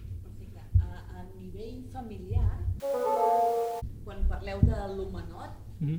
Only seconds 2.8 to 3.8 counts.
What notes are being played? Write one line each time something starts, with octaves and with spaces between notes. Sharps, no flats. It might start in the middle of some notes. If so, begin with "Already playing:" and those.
C#4
B3
A4
A#3